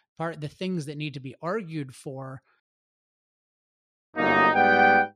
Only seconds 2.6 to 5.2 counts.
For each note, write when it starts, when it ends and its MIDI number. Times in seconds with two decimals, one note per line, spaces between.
4.17 4.49 31
4.17 4.49 42
4.17 4.49 58
4.17 4.49 63
4.54 5.00 44
4.54 5.00 55
4.54 5.00 59
4.54 5.00 78
4.54 5.00 79